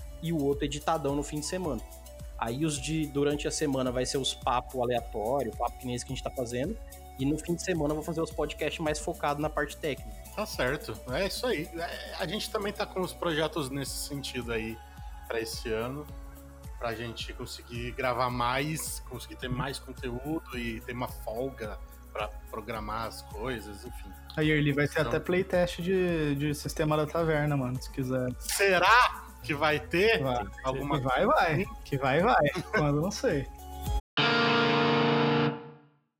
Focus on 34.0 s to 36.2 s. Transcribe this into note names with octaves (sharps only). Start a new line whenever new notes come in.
D3 A#3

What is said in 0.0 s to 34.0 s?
e o outro editadão no fim de semana. Aí os de durante a semana vai ser os papos aleatórios, papo que nem esse que a gente tá fazendo. E no fim de semana eu vou fazer os podcasts mais focados na parte técnica. Tá certo. É isso aí. É, a gente também tá com os projetos nesse sentido aí para esse ano pra gente conseguir gravar mais, conseguir ter mais conteúdo e ter uma folga para programar as coisas, enfim. Aí ele vai ter então... até playtest de, de sistema da taverna, mano, se quiser. Será que vai ter vai, alguma Vai, vai. Que vai, vai. Quando não sei.